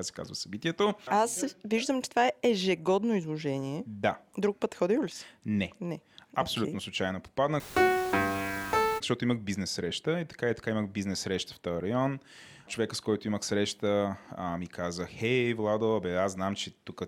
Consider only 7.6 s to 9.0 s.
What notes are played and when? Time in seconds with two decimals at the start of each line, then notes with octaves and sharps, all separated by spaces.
7.76 F#4
8.13 G2
8.73 A4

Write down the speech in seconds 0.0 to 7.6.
се казва събитието. Аз виждам, че това е ежегодно изложение. Да, Друг път ходил ли си? не. Не. Абсолютно Окей. случайно попаднах,